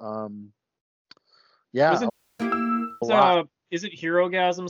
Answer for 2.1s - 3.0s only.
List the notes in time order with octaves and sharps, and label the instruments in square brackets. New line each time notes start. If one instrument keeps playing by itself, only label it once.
[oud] A#3 E4 G4
[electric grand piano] E6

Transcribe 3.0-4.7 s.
lot. uh isn't Herogasm